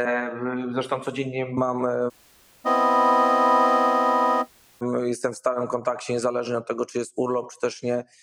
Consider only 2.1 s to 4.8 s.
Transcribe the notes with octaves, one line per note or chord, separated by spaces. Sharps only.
B3 C4 E4 D#5